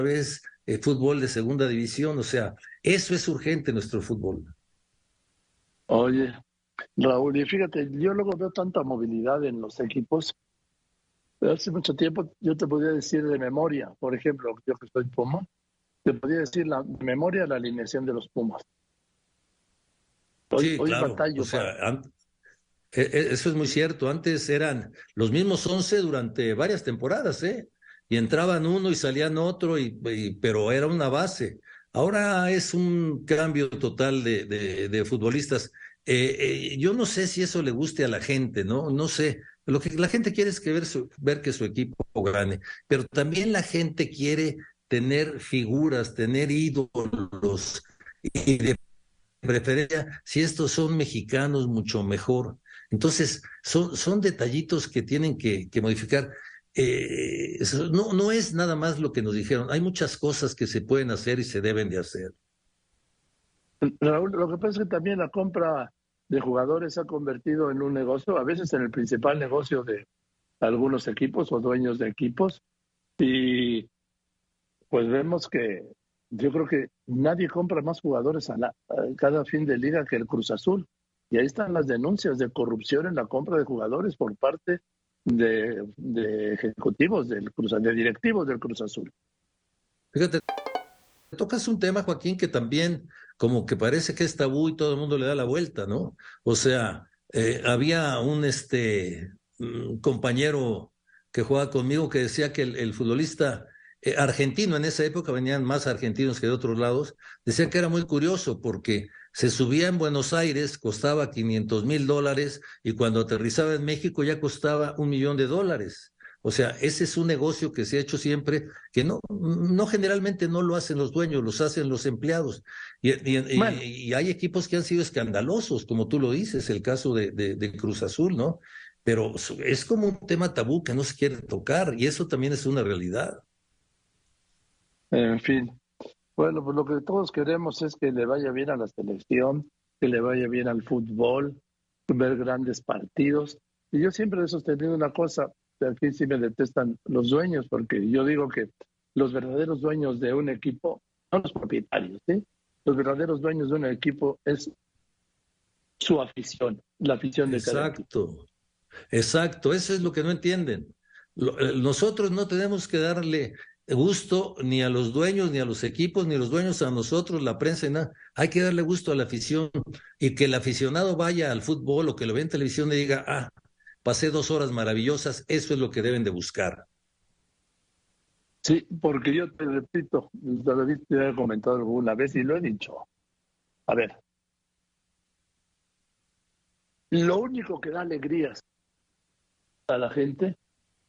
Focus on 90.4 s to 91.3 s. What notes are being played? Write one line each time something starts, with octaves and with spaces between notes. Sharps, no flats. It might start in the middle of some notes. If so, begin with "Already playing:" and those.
G5
D5
C5
F#5